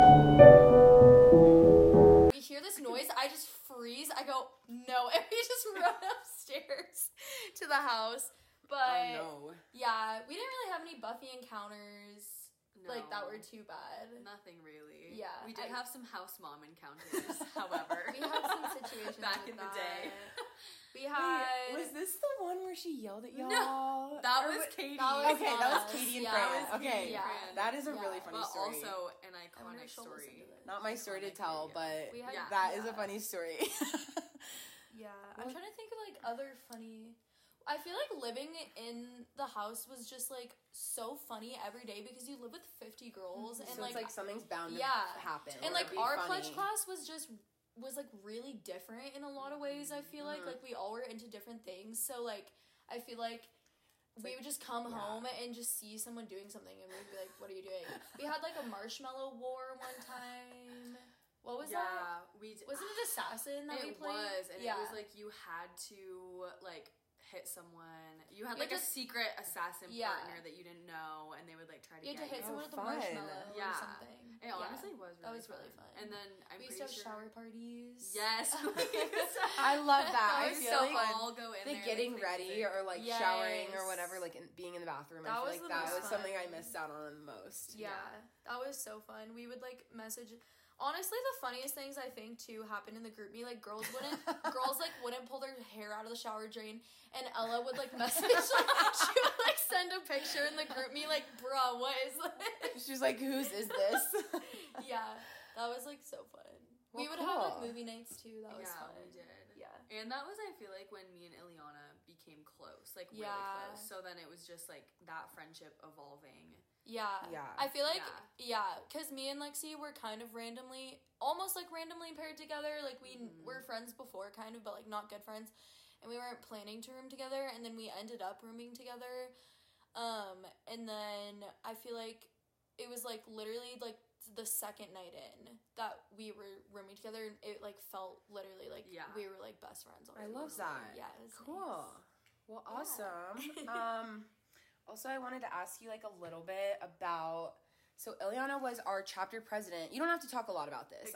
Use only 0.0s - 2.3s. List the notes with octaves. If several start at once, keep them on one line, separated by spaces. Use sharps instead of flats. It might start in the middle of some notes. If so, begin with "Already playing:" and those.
Already playing: D2 F#5
D3
B2 D5
B3
B2
E3
E2
E2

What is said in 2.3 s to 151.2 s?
We hear this noise. I just freeze. I go no, and we just run upstairs to the house. But oh no. yeah, we didn't really have any Buffy encounters like that were too bad. Nothing really. Yeah, We did I- have some house mom encounters, however. We had some situations Back with in the day. We had Wait, was this the one where she yelled at y'all? No, that Or was Katie. that was Okay, that was. Katie and Yeah, Fran. that okay, yeah, that is a Yeah. really funny but story. also an iconic if she'll listen story. Not my story to tell, video. but had- Yeah. that is a funny story. Yeah, I'm trying to think of like other funny. I feel like living in the house was just like so funny every day because you live with 50 girls and so like, it's like something's bound to yeah. happen. and like our funny. pledge class was just was like really different in a lot of ways. I feel Mm-hmm. like like we all were into different things. So like I feel like we like- would just come yeah. home and just see someone doing something and we'd be like, "What are you doing?" we had like a marshmallow war one time. What was that? yeah, we d- Wasn't it assassin that we played. it was, and yeah. it was like you had to like hit someone. You had You like had a to- secret assassin Yeah. partner that you didn't know, and they would like try to You had get to hit you. someone with a oh, marshmallow Yeah. or something. It Yeah. honestly was really That was fun. really fun. And then I'm we used to have sure. shower parties. Yes, I love that. That I was feel so like fun. all go in the there, getting like, ready crazy. or like showering or whatever, like in, being in the bathroom. I That feel was like the that most was something I missed out on the most. Yeah, that was so fun. We would like message. Honestly, the funniest things I think too happened in the GroupMe. Like girls wouldn't, girls like wouldn't pull their hair out of the shower drain, and Ella would like message. Like, she would like send a picture in the GroupMe like, "Bruh, what is this?" She's like, whose is this? yeah, that was like so fun. We Well, would have like movie nights too. That was yeah, fun. we did. Yeah. And that was, I feel like, when me and Iliana became close, like really Yeah. close. So then it was just like that friendship evolving. Yeah. Yeah. I feel like Yeah. yeah, cuz me and Lexi were kind of randomly almost like randomly paired together. Like we Mm-hmm. were friends before kind of, but like not good friends. And we weren't planning to room together and then we ended up rooming together. Um and then I feel like it was like literally like the second night in that we were rooming together and it like felt literally like Yeah. we were like best friends already. I love that. Yeah, it was Cool. nice. Well, awesome. um, also, I wanted to ask you like a little bit about. So, Iliana was our chapter president. You don't have to talk a lot about this.